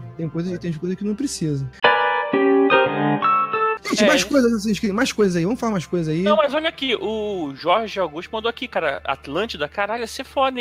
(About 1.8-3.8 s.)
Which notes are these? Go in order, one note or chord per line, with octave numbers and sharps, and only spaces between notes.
A#4 B4 D5 G#5 B5
C#4 G4
G4 A#4 C5 D#6
D3 G#3
C#6 E6
A4 E6